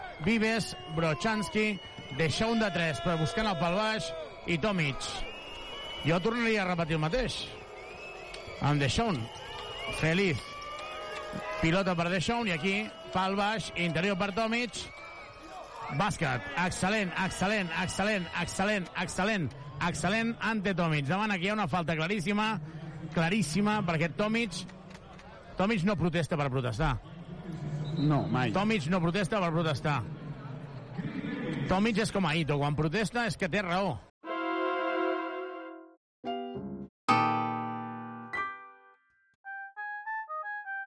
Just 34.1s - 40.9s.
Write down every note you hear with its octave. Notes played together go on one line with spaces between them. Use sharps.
E4 F#4 C5 F5
B3 G4 F5
G1 C#2
A#2 D#3 G4 A4 B4 D#6
D6 G6 B6
G5
G#5
A5
D#5
G#5
G5